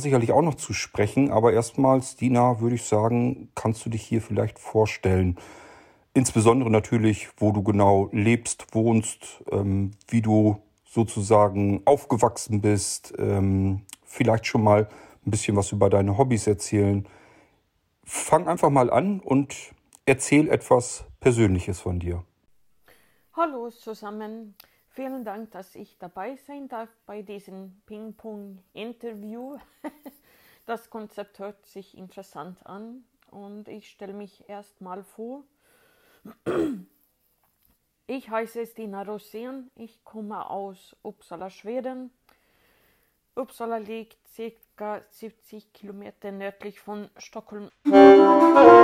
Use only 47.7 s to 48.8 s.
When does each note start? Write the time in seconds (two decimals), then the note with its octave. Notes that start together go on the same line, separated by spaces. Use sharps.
47.86 D4
47.92 G3 C#4
48.16 E4
48.40 E4
48.54 C#4 E4
48.63 A#3 F4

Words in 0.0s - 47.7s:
sicherlich auch noch zu sprechen, aber erstmals, Dina, würde ich sagen, kannst du dich hier vielleicht vorstellen. Insbesondere natürlich, wo du genau lebst, wohnst, ähm, wie du sozusagen aufgewachsen bist, ähm, vielleicht schon mal ein bisschen was über deine Hobbys erzählen. Fang einfach mal an und erzähl etwas Persönliches von dir. Hallo zusammen. Vielen Dank, dass ich dabei sein darf bei diesem Ping-Pong-Interview. Das Konzept hört sich interessant an und ich stelle mich erst mal vor. Ich heiße Stina Rosén, ich komme aus Uppsala, Schweden. Uppsala liegt ca. 70 Kilometer nördlich von Stockholm